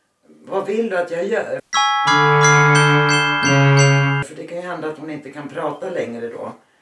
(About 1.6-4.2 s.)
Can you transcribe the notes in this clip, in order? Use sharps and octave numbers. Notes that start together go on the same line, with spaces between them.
G#5 C#6 E6 G#6 B6
D3 B5 D6 F6 G#6 C7
B5 D6 F6 G#6 C7
G6 C7 E7 G7
G6 C7 E7 G7
C#3 G6 C7 F7
G6 C7 F7